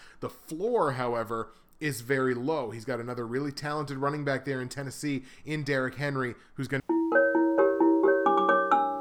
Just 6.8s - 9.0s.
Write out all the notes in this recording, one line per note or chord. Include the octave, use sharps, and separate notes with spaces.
E4
A#4 C#5
E4
G4 A#4 C#5
E4
G4 A#4 C#5
D4 D6
D6
A#4 C#5 D6
D4 E6